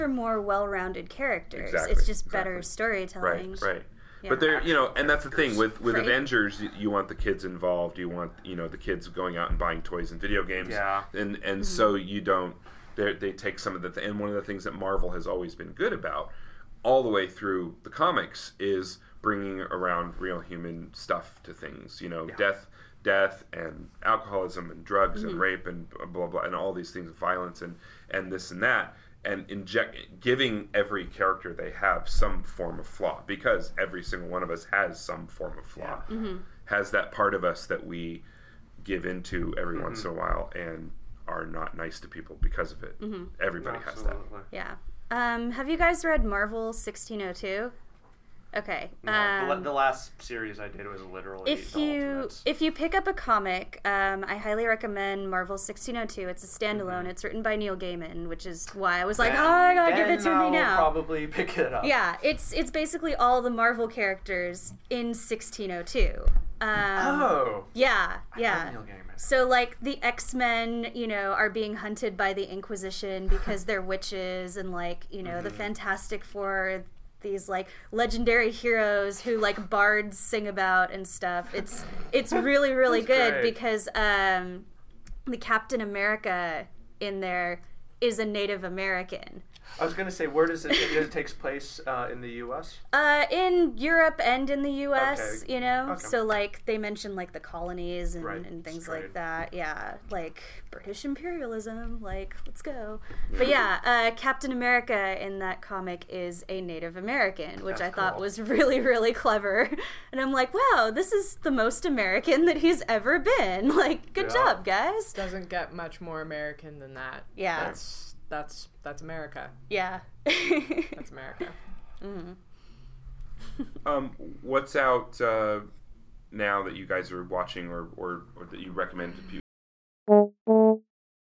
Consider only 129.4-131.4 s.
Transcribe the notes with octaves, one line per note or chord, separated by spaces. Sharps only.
G#3
A3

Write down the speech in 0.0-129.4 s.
for more well rounded characters. Exactly, it's just better storytelling. right, right. Yeah. But there, you know, and that's the thing with with Right. Avengers, you, you want the kids involved. You want you know the kids going out and buying toys and video games. Yeah. and and Mm-hmm. so you don't. They they take some of the th- and one of the things that Marvel has always been good about, all the way through the comics, is bringing around real human stuff to things. You know, death, death, and alcoholism, and drugs, Mm-hmm. and rape, and blah blah blah, and all these things, violence, and and this and that. And inject, giving every character they have some form of flaw because every single one of us has some form of flaw, Yeah. Mm-hmm. has that part of us that we give into every once Mm-hmm. in a while and are not nice to people because of it. Mm-hmm. Everybody has that. Absolutely. Yeah. Um, have you guys read Marvel 1602? Okay. No, the, um, the last series I did was literally if the you Ultimates. if you pick up a comic, um, I highly recommend Marvel 1602. It's a standalone. It's written by Neil Gaiman, which is why I was like, Then- oh, I gotta give it to I'll me now. Probably pick it up. yeah, it's it's basically all the Marvel characters in 1602. Um, Oh. yeah, yeah. So like the X Men, you know, are being hunted by the Inquisition because they're witches, and like you know the Mm-hmm. Fantastic Four, these like legendary heroes who like bards sing about and stuff. It's it's really really good great. because um, the Captain America in there is a Native American. I was gonna say, where does it? It takes place uh, in the U.S. Uh, in Europe and in the U.S., Okay. you know, Okay. so like they mention like the colonies and, Right. and things Straight. like that. Yeah, like British imperialism. Like, let's go. But yeah, uh, Captain America in that comic is a Native American, which I thought cool. was really really clever. And I'm like, wow, this is the most American that he's ever been. Like, good Yeah. job, guys. Doesn't get much more American than that. Yeah. That's that's that's America. Yeah. That's America. Um, what's out uh, now that you guys are watching, or, or, or that you recommend to people?